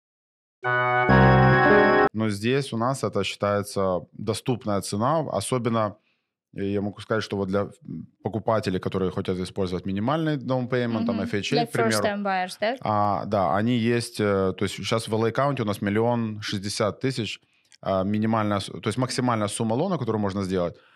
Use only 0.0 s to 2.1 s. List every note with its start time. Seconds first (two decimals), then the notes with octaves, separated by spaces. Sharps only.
0.64 B2 F#5
1.09 C2 C4 F#4 F#5 A#5 G#6
1.66 G#3 D4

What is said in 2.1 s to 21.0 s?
Но здесь у нас это считается доступная цена, особенно я могу сказать, что вот для покупателей, которые хотят использовать минимальный down payment, mm-hmm. там FHA, для к примеру, first buyers, да? А, да, они есть, э, то есть сейчас в LA County у нас миллион шестьдесят тысяч а, минимальная, то есть максимальная сумма лона, которую можно сделать,